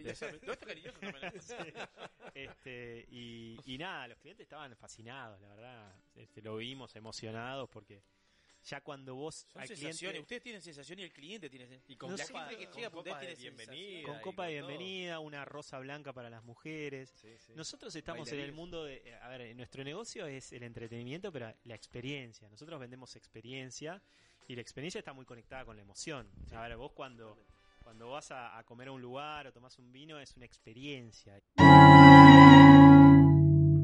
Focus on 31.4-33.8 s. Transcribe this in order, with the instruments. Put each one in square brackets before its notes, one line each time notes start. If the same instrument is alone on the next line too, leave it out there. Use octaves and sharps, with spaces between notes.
[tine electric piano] F#2 D3 E4 [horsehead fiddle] C4 B5 [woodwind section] C#4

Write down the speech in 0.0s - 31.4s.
Cariñosamente. No, esto es cariñoso también. Sí. Este, y, y nada, los clientes estaban fascinados, la verdad. Este, lo vimos emocionados porque ya cuando vos Son al sensaciones. cliente Ustedes tienen sensación y el cliente tiene sensación. Y con la gente que con llega a Punta copa de bienvenida. con copa de bienvenida, una rosa blanca para las mujeres. Nosotros estamos en el mundo de, a ver, nuestro negocio es el entretenimiento, pero la experiencia. Nosotros vendemos experiencia y la experiencia está muy conectada con la emoción. A ver, vos cuando cuando vas a, a comer a un lugar o tomás un vino es una experiencia